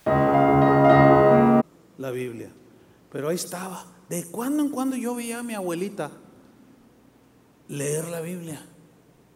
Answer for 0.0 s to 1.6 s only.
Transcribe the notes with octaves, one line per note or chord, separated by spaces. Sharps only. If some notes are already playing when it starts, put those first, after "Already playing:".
C#2 D#5
C#3
F5
C#2
D#5
C#3
F5
C#2 D#5
C#2
A#3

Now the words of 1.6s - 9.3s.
la Biblia. Pero ahí estaba. De cuando en cuando yo veía a mi abuelita leer la Biblia.